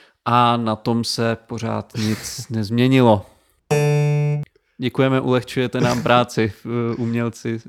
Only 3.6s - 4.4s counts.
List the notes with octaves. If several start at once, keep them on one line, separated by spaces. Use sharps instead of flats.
D3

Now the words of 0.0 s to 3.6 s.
a na tom se pořád nic nezměnilo.